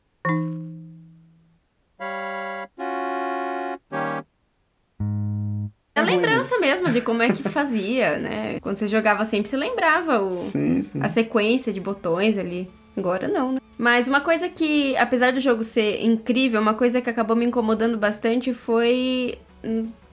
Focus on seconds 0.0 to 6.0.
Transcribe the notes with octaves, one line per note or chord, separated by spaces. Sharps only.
E3 D#4
G3 C#5 F5 B5
C#4 F4 F#4
D#3 G3 A#3 C#4 G4 C#5
G#2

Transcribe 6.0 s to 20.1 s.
E a lembrança ruim. mesmo de como é que fazia, né? Quando você jogava sempre, você lembrava o, sim, sim. a sequência de botões ali. Agora não, né? Mas uma coisa que, apesar do jogo ser incrível, uma coisa que acabou me incomodando bastante foi hum,